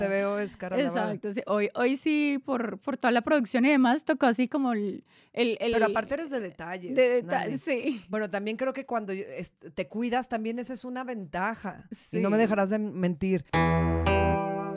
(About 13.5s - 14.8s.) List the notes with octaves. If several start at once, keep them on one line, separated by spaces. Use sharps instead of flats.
E2 E3
G3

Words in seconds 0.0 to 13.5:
que te veo es cara lavada. Exacto, sí. Hoy, hoy sí, por, por toda la producción y demás, tocó así como el... el, el- Pero aparte eres de detalles. de detalles, sí. Bueno, también creo que cuando te cuidas, también esa es una ventaja. Y no me dejarás de mentir.